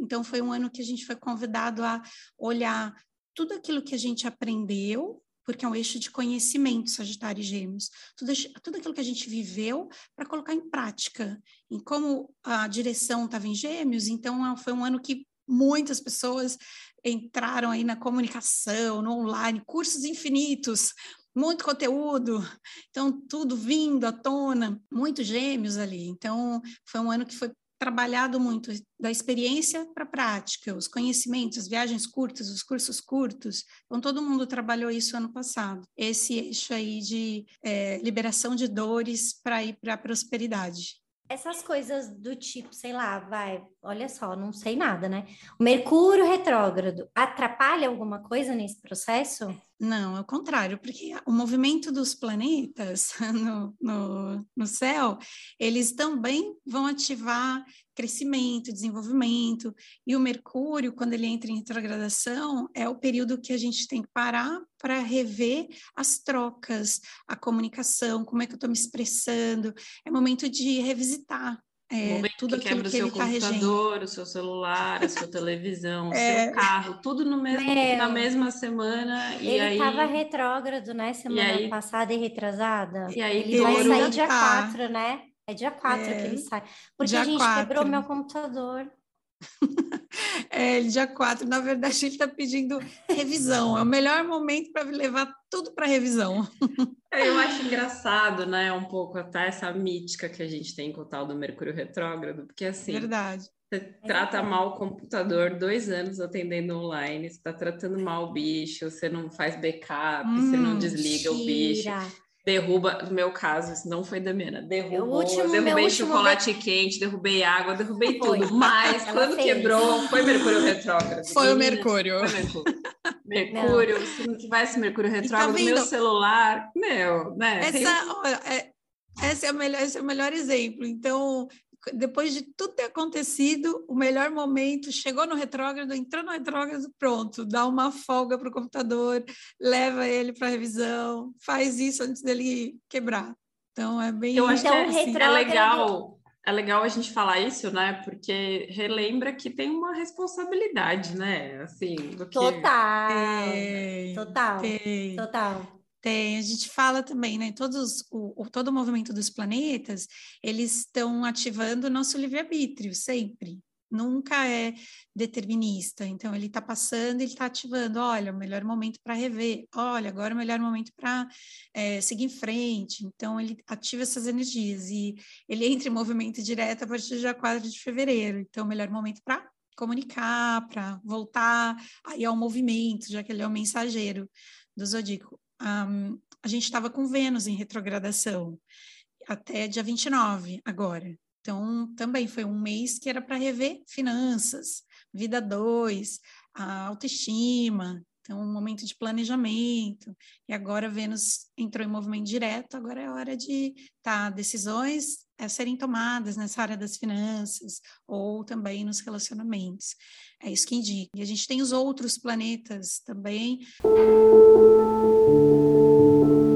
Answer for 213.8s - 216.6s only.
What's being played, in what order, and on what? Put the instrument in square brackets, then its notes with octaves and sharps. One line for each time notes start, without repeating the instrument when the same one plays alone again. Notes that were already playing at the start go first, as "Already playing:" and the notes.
[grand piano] A3
A4
A3
A3
A4
A3
D3
A3
A4
D3
A3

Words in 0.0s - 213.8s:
Então, foi um ano que a gente foi convidado a olhar tudo aquilo que a gente aprendeu porque é um eixo de conhecimento, Sagitário e Gêmeos. Tudo, tudo aquilo que a gente viveu para colocar em prática. E como a direção estava em Gêmeos, então ah, foi um ano que muitas pessoas entraram aí na comunicação, no online, cursos infinitos, muito conteúdo, então tudo vindo à tona, muitos gêmeos ali. Então foi um ano que foi trabalhado muito da experiência para a prática, os conhecimentos, as viagens curtas, os cursos curtos. Então, todo mundo trabalhou isso ano passado. Esse eixo aí de é, liberação de dores para ir para a prosperidade. Essas coisas do tipo, sei lá, vai, olha só, não sei nada, né? O Mercúrio retrógrado atrapalha alguma coisa nesse processo? Não, é o contrário, porque o movimento dos planetas no, no, no céu, eles também vão ativar crescimento, desenvolvimento, e o Mercúrio, quando ele entra em retrogradação, é o período que a gente tem que parar para rever as trocas, a comunicação, como é que eu estou me expressando, é momento de revisitar é, tudo que quebra o seu tá computador, o seu celular, a sua televisão, o é. seu carro, tudo no mesmo, na mesma semana. Ele estava retrógrado, né? Semana aí, passada e retrasada. E aí, ele vai sair dia 4, né? É dia 4 é, que ele sai. Porque a gente 4. quebrou meu computador. é, dia 4, na verdade, ele está pedindo revisão. É o melhor momento para levar tudo para revisão. É, eu acho engraçado, né? Um pouco até essa mítica que a gente tem com o tal do Mercúrio retrógrado, porque assim. Verdade. Você trata mal o computador dois anos atendendo online, você está tratando mal o bicho, você não faz backup, hum, você não hum, desliga tira. o bicho derruba, no meu caso, isso não foi da Mena, derrubou, último, derrubei chocolate quente, derrubei água, derrubei foi. tudo, mas Ela quando fez. quebrou, foi Mercúrio retrógrado. Foi o Mercúrio. Foi Mercúrio. Mercúrio, não. se não tivesse Mercúrio tá retrógrado, tá meu celular, meu, né? Essa, olha, é, esse é, o melhor, esse é o melhor exemplo. Então, depois de tudo ter acontecido, o melhor momento, chegou no retrógrado, entrou no retrógrado, pronto, dá uma folga para o computador, leva ele para revisão, faz isso antes dele quebrar. Então é bem. Eu acho então, que é, assim, é legal. É legal a gente falar isso, né? Porque relembra que tem uma responsabilidade, né? Assim, do que... Total. Tem, total. Tem. Total. Tem, a gente fala também, né? Todos, o, o, todo o movimento dos planetas, eles estão ativando o nosso livre-arbítrio, sempre. Nunca é determinista. Então, ele está passando, ele está ativando. Olha, o melhor momento para rever. Olha, agora é o melhor momento para é, seguir em frente. Então, ele ativa essas energias. E ele entra em movimento direto a partir do dia 4 de fevereiro. Então, o melhor momento para comunicar, para voltar aí ao movimento, já que ele é o mensageiro do zodíaco um, a gente estava com Vênus em retrogradação até dia 29 agora. Então, também foi um mês que era para rever finanças, vida 2, a autoestima, então, um momento de planejamento. E agora Vênus entrou em movimento direto, agora é hora de tá, decisões a serem tomadas nessa área das finanças ou também nos relacionamentos. É isso que indica. E a gente tem os outros planetas também